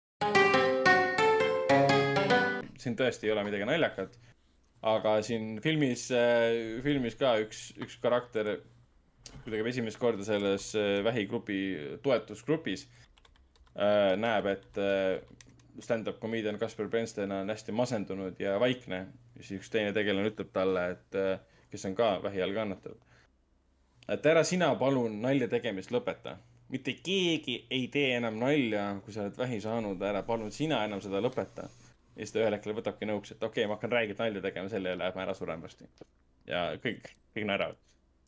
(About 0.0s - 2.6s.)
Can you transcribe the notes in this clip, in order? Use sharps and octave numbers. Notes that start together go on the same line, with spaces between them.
G#3
G4
C4
F#4
A4
C5
C#3
G#4
G3
B3